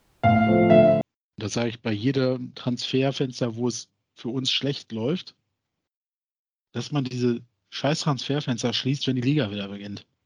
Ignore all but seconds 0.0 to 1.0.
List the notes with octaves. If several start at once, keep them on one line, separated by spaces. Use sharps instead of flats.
A2 F5
F3 A3 C4
D3 E5